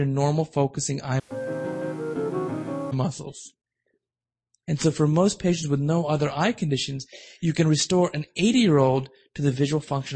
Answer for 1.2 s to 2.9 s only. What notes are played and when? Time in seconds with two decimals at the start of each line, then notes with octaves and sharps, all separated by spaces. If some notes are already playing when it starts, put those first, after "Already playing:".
1.30 A#2 C#3 C5
1.47 C3 D#3
1.64 D#3 F#3
1.81 D#3 F#3
1.98 A#4
2.16 C#3 F3 A4
2.32 C3 D#3 F#4
2.49 A#2 C#3 D#4
2.66 C3 D#3 C#4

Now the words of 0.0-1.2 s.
your normal focusing eye